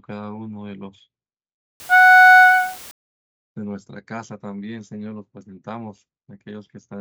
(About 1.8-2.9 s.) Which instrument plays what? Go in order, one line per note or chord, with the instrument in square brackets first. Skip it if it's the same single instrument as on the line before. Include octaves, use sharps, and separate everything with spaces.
[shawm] F#5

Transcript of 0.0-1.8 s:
cada uno de los